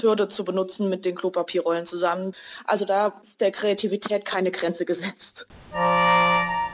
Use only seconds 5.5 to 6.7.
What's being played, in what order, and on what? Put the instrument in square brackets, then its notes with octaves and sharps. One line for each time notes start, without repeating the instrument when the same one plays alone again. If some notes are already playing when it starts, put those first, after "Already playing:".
[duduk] F3 [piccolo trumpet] D5 [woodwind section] A#5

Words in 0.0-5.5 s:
Hürde zu benutzen mit den Klopapierrollen zusammen. Also da ist der Kreativität keine Grenze gesetzt.